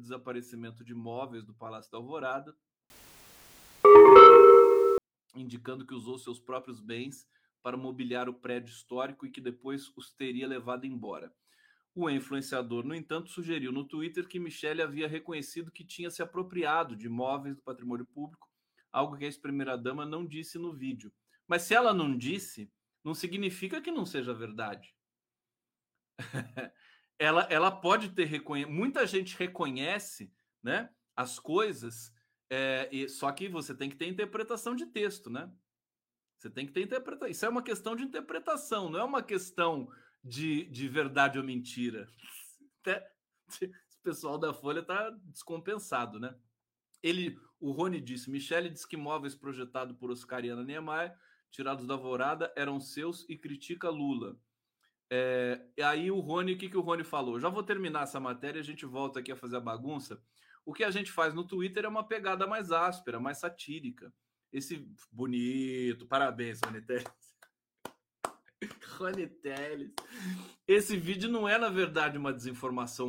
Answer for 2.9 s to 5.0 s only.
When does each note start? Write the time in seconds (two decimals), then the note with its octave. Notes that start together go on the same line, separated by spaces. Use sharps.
3.85 G#4
3.95 E4
4.05 G4
4.16 A#4